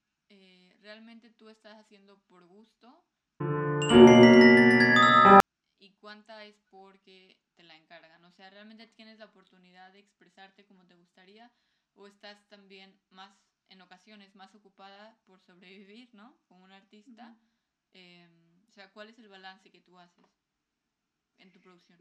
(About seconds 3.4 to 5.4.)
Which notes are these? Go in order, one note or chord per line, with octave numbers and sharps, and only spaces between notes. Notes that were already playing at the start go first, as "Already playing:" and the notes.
Already playing: D3 F3
F7
B2 F#3 A#3 F#7
C7
B6
B6
A#6
A6
A6
G#6
D#6
E6
G3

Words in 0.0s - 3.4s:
eh, realmente tú estás haciendo por gusto